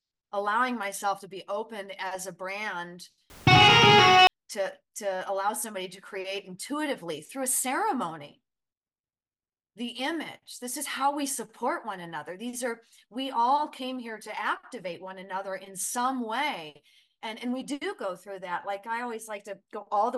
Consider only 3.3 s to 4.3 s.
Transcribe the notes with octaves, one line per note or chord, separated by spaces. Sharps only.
F#4
G#4
A#4
G#4
F#4